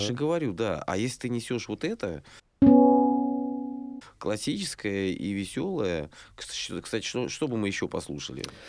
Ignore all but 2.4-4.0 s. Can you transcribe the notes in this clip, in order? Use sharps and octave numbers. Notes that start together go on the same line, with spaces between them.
B3 C#4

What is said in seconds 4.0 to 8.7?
классическое и веселое, кстати, что, что бы мы еще послушали?